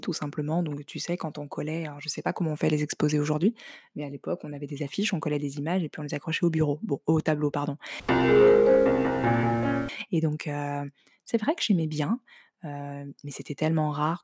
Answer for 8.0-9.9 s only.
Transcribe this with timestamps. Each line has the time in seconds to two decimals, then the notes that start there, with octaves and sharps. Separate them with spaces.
8.09 C2 F4
8.23 A#4
8.28 G#3 G#4
8.39 C5
8.47 G#3 A#4
8.66 C#4 C5
8.86 C2
9.05 C2
9.23 A#2
9.43 A#2
9.63 C#4